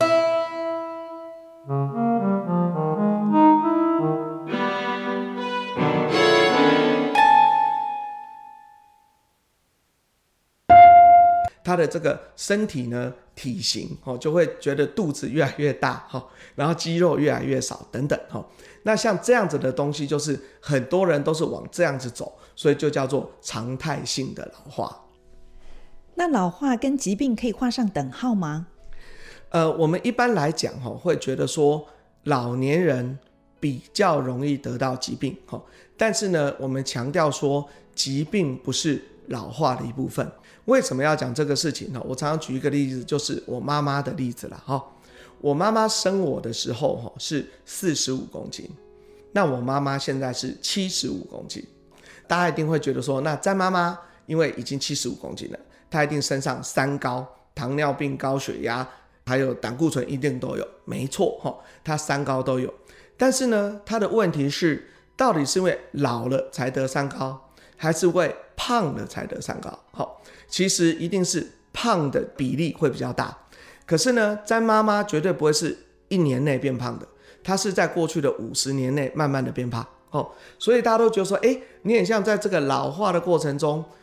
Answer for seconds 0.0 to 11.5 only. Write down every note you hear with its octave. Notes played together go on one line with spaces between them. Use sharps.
E4
C#3
A#3
G3
F3
D#3
G#3
D#4
E4
D#3
G3 B3
B4
B2 D3 D#3 F#3 B3
E4 F4 G#4 A4 C#5 F#5
D3 D#3 B3 C#4 D4
G#5 A5
F5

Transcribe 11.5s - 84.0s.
他的这个身体呢，体型哦，就会觉得肚子越来越大哈，然后肌肉越来越少等等哈。那像这样子的东西，就是很多人都是往这样子走，所以就叫做常态性的老化。那老化跟疾病可以画上等号吗？呃，我们一般来讲哈，会觉得说老年人比较容易得到疾病哈，但是呢，我们强调说疾病不是老化的一部分。为什么要讲这个事情呢？我常常举一个例子，就是我妈妈的例子了哈。我妈妈生我的时候哈是四十五公斤，那我妈妈现在是七十五公斤。大家一定会觉得说，那詹妈妈因为已经七十五公斤了，她一定身上三高：糖尿病、高血压，还有胆固醇一定都有。没错哈，她三高都有。但是呢，她的问题是，到底是因为老了才得三高，还是因为胖了才得三高？好。其实一定是胖的比例会比较大，可是呢，詹妈妈绝对不会是一年内变胖的，她是在过去的五十年内慢慢的变胖哦，所以大家都觉得说，哎，你很像在这个老化的过程中，